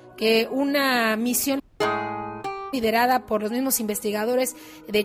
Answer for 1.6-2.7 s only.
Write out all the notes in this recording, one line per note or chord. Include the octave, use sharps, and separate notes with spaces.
A2 G#3 G#4
G4